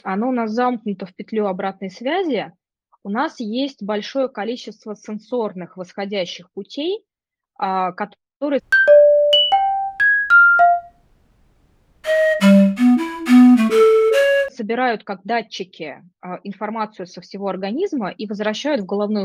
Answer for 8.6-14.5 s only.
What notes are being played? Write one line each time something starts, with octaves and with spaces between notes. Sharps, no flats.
G6
D5
F#7
G5
G#6
F6
F5
D#5
G3
B3
E4
B3
A3
A4
C#5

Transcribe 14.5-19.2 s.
собирают как датчики а, информацию со всего организма и возвращают в головной